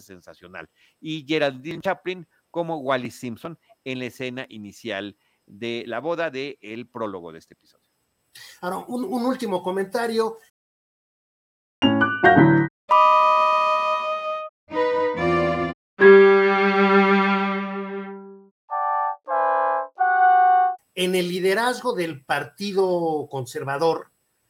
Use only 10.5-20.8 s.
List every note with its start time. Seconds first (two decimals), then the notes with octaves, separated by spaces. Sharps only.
11.82 A2 C#4 F7
12.01 D6 F#6
12.23 E1 F#4 F5 G6 A#6
12.36 A1 D3 E3 F#3 B6
12.91 D#5 B5 D6
14.71 D#4 B4
15.16 E2 C4 F4 D5
16.01 G3 G4 G#6
18.71 D5 F#5 G5 A5
19.29 D4 B4 C5 E5 G#5
20.00 F#4 G4 F#5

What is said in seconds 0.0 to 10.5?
sensacional, y Geraldine Chaplin como Wally Simpson en la escena inicial de la boda del el prólogo de este episodio. Ahora, un último comentario.